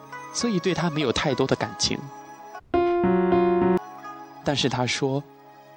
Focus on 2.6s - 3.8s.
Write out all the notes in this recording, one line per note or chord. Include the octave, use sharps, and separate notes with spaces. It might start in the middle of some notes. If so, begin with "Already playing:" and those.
F4
F#3
F4
F#3